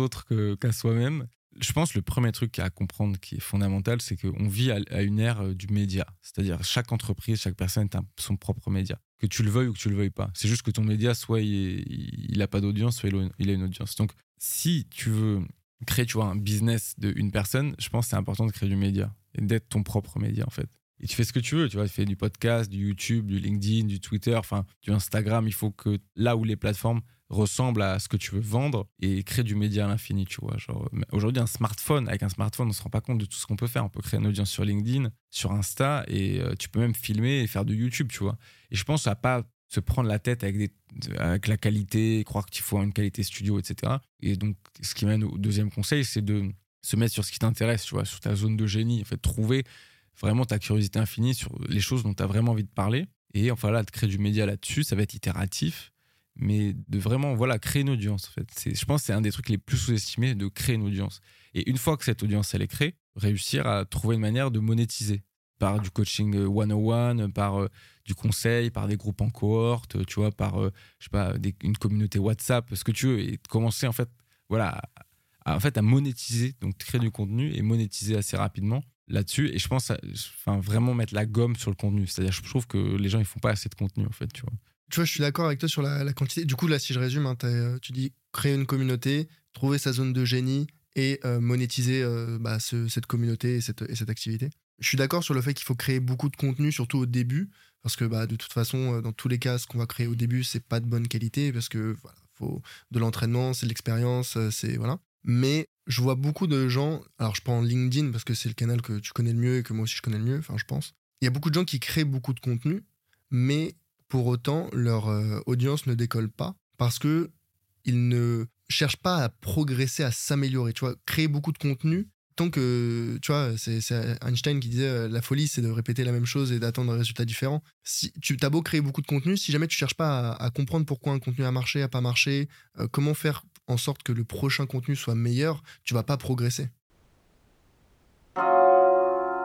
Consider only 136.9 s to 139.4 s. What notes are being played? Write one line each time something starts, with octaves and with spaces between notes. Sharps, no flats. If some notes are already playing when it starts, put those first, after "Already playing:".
F#3 C#4 F4 D#5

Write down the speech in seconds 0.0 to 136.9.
autres qu'à soi-même. Je pense que le premier truc à comprendre qui est fondamental, c'est qu'on vit à, une ère euh, du média. C'est-à-dire chaque entreprise, chaque personne a son propre média. Que tu le veuilles ou que tu le veuilles pas. C'est juste que ton média, soit il n'a pas d'audience, soit il a une audience. Donc, si tu veux créer tu vois, un business d'une personne, je pense que c'est important de créer du média et d'être ton propre média en fait. Et tu fais ce que tu veux, tu vois, tu fais du podcast, du YouTube, du LinkedIn, du Twitter, enfin, du Instagram. Il faut que là où les plateformes ressemble à ce que tu veux vendre et créer du média à l'infini, tu vois. Genre, aujourd'hui, un smartphone, avec un smartphone, on se rend pas compte de tout ce qu'on peut faire. On peut créer une audience sur LinkedIn, sur Insta, et euh, tu peux même filmer et faire de YouTube, tu vois. Et je pense à pas se prendre la tête avec, des, avec la qualité, croire qu'il faut une qualité studio, etc. Et donc, ce qui mène au deuxième conseil, c'est de se mettre sur ce qui t'intéresse, tu vois, sur ta zone de génie. En fait, trouver vraiment ta curiosité infinie sur les choses dont tu as vraiment envie de parler. Et enfin là, de créer du média là-dessus, ça va être itératif mais de vraiment voilà créer une audience en fait. C'est je pense c'est un des trucs les plus sous-estimés de créer une audience. Et une fois que cette audience elle est créée réussir à trouver une manière de monétiser par du coaching 101 par euh, du conseil par des groupes en cohorte tu vois par euh, je sais pas une communauté WhatsApp ce que tu veux et commencer en fait voilà à, en fait à monétiser donc créer du contenu et monétiser assez rapidement là-dessus. Et je pense enfin vraiment mettre la gomme sur le contenu. C'est-à-dire je trouve que les gens ils font pas assez de contenu en fait tu vois tu vois, je suis d'accord avec toi sur la, quantité. Du coup, là, si je résume, hein, euh, tu dis créer une communauté, trouver sa zone de génie et euh, monétiser euh, bah, cette communauté et cette, activité. Je suis d'accord sur le fait qu'il faut créer beaucoup de contenu, surtout au début, parce que bah, de toute façon, dans tous les cas, ce qu'on va créer au début, c'est pas de bonne qualité, parce que faut de l'entraînement, c'est de l'expérience, c'est voilà. Mais je vois beaucoup de gens. Alors, je prends LinkedIn parce que c'est le canal que tu connais le mieux et que moi aussi je connais le mieux. Enfin, je pense. Il y a beaucoup de gens qui créent beaucoup de contenu, mais pour autant, leur euh, audience ne décolle pas parce que ils ne cherchent pas à progresser, à s'améliorer. Tu vois, créer beaucoup de contenu, tant que, tu vois, c'est Einstein qui disait euh, la folie, c'est de répéter la même chose et d'attendre un résultat différent. Si tu as beau créer beaucoup de contenu, si jamais tu cherches pas à, comprendre pourquoi un contenu a marché, a pas marché, euh, comment faire en sorte que le prochain contenu soit meilleur, tu vas pas progresser.